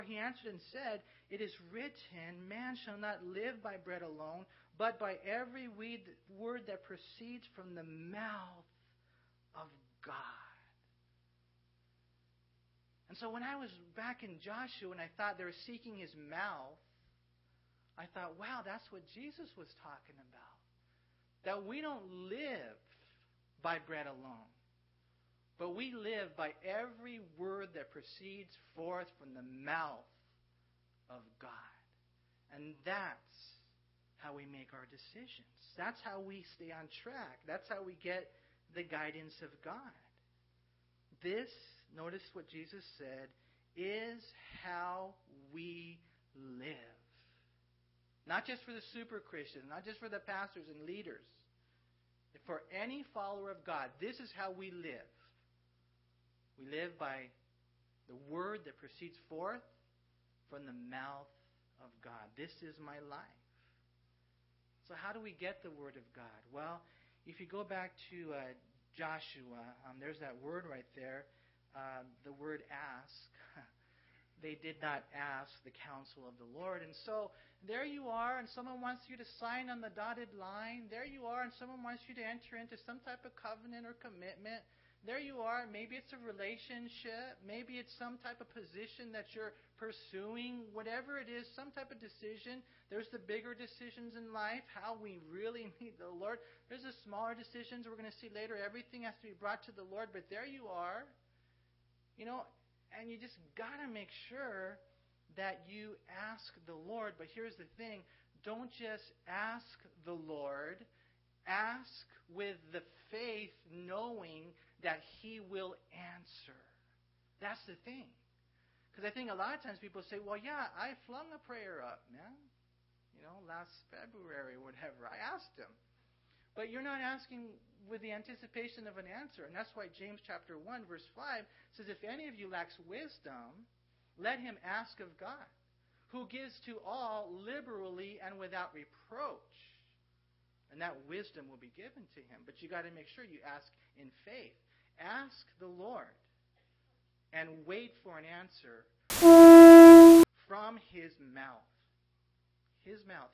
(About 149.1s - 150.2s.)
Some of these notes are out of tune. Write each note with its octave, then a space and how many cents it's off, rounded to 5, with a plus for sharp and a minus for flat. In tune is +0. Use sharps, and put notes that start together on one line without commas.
E4 +20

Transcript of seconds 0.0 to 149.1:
He answered and said, It is written, Man shall not live by bread alone, but by every word that proceeds from the mouth of God. And so when I was back in Joshua and I thought they were seeking his mouth, I thought, wow, that's what Jesus was talking about. That we don't live by bread alone, but we live by every word that proceeds forth from the mouth of God. And that's how we make our decisions. That's how we stay on track. That's how we get the guidance of God. This, notice what Jesus said, is how we live. Not just for the super Christians, not just for the pastors and leaders. For any follower of God, this is how we live. We live by the word that proceeds forth from the mouth of God. This is my life. So, how do we get the word of God? Well, if you go back to uh, Joshua, um, there's that word right there, uh, the word ask. they did not ask the counsel of the Lord. And so there you are, and someone wants you to sign on the dotted line. There you are, and someone wants you to enter into some type of covenant or commitment. There you are. Maybe it's a relationship. Maybe it's some type of position that you're pursuing. Whatever it is, some type of decision. There's the bigger decisions in life, how we really need the Lord. There's the smaller decisions we're going to see later. Everything has to be brought to the Lord. But there you are. You know, and you just got to make sure that you ask the Lord. But here's the thing don't just ask the Lord, ask with the faith, knowing that He will answer. That's the thing. Because I think a lot of times people say, well, yeah, I flung a prayer up, man. You know, last February or whatever. I asked Him. But you're not asking with the anticipation of an answer. And that's why James chapter 1 verse 5 says if any of you lacks wisdom, let him ask of God, who gives to all liberally and without reproach. And that wisdom will be given to him. But you got to make sure you ask in faith. Ask the Lord and wait for an answer